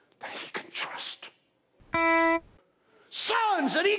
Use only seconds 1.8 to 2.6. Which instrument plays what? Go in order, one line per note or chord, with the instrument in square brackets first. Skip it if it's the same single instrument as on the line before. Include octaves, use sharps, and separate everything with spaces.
[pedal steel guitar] E4